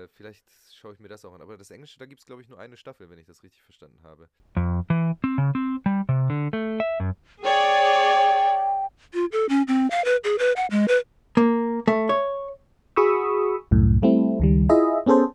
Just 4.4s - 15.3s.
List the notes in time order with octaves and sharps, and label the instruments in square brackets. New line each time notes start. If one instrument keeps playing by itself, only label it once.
[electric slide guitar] F2
E3
C4
C#3
C4
G3
C3
D3
A3
E5
F#2
[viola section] G#4 C#5 D5 [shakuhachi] G5
[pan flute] F4
A4
C#4
C4
F5
B4
G#4
B4
F#5
G#3
B4
[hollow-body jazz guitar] A#3
A3
C#5
[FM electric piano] F#4 G#4 B5 C#6 D#6 E6
C2 F#2 A2
G3 A3 C4 E4
C#2 D#3 G3
E4 F4 G#4 D#5 E5
B3 C#4 G#4 A4 C5